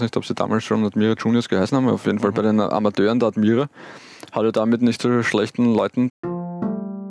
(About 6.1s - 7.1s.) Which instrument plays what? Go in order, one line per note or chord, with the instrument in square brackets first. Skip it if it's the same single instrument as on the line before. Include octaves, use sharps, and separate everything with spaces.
[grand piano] F3 [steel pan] F4
[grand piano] G3 [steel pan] A3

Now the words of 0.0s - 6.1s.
nicht, ob sie damals schon Admira Juniors geheißen haben, auf jeden Fall bei den Amateuren der Admira, hat er damit nicht so schlechten Leuten